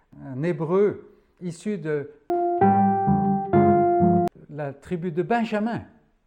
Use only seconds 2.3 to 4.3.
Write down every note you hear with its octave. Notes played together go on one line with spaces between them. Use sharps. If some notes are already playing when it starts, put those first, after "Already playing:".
Already playing: F4 F5
G#2 G3 G4 G5
F2 D3 G3
G2 D3 G#3 F4 F5
G2 F3 G#3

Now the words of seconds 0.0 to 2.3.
un hébreu issu de